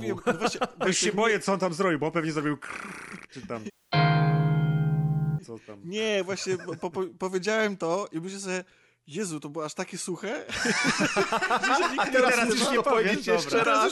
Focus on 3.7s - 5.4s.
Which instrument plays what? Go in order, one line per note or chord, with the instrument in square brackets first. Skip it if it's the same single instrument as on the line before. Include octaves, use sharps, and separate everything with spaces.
[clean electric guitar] C#2 D#3 G#4 C5 F5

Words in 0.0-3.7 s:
Wiem, właśnie, Już się boję, co on tam zrobił, bo pewnie zrobił krrr, czy tam,